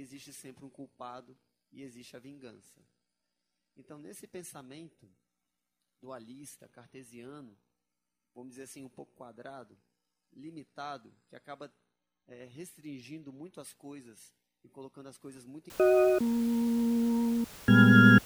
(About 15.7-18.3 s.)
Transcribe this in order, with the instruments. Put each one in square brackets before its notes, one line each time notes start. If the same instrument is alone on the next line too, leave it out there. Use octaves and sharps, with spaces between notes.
[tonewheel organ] F#4 D#5
A#3
A#2 G3 G#3 B3 F6 G#6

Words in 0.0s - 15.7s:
existe sempre um culpado e existe a vingança. Então, nesse pensamento dualista, cartesiano, vamos dizer assim, um pouco quadrado, limitado, que acaba é, restringindo muito as coisas e colocando as coisas muito